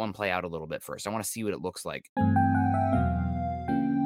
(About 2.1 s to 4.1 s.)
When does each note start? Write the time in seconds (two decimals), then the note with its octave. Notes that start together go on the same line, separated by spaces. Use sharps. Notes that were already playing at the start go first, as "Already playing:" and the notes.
2.17 G2 E3 A3 C4 G#5
2.36 G5
2.55 F#5
2.74 E5
2.92 E2 B2 F#3 B3 F5
3.68 D3 F3 A#3 C#4 G5